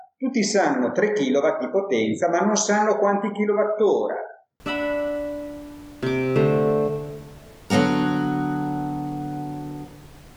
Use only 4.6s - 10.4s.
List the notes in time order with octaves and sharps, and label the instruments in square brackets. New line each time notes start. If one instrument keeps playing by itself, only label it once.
[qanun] D4 E5 F#5 B5
C3 D6
D3 A3 C5
[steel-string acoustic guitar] D3 F#3 B3 F#4 A#4